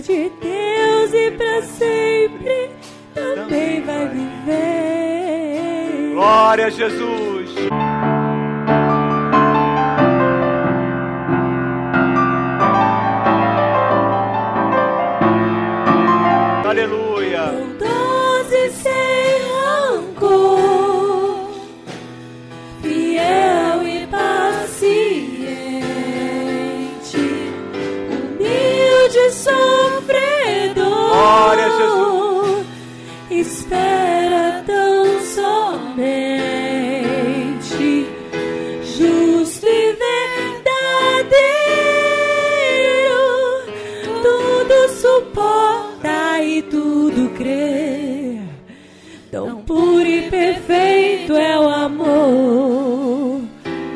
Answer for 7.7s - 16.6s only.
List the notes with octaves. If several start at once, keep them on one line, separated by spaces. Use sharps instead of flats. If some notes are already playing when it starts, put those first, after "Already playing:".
Already playing: D2 D3 A3 A5 C6
A5
D2 D3 A3
D2 D3 A3 A5
D6
D6
D2 D3 A3 C6
A5
G5
C2 C3 F3 D5
C5
D5
C2 C3 F3
C2 C3 F3
C2 C3 F3 F6
D6
A1 A2 G3 D6
G5
A5
G5
A1 A2 G3 G5
F5
D5
C5
A1 A2 G3 D5
G5
A5
A1 A2 G3 G5
C5
D5
F5
A1 A2 F3
A1 A2 F3 D6
C6
F5
G5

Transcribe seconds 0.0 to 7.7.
de Deus e para sempre também vai viver. Glória a Jesus.